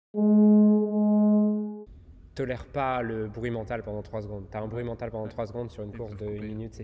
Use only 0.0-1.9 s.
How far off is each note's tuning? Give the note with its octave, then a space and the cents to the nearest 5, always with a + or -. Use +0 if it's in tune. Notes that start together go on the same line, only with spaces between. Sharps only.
G#3 +25
G#3 +20